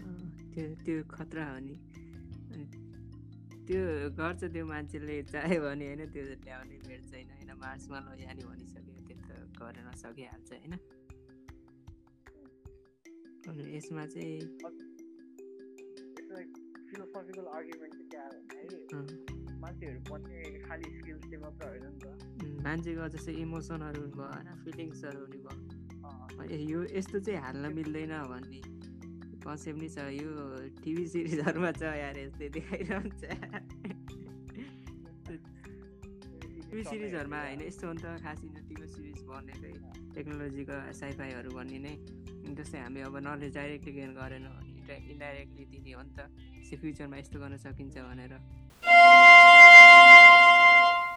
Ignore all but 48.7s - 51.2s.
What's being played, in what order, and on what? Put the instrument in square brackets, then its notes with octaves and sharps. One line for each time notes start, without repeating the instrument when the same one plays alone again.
[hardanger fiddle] F5 C6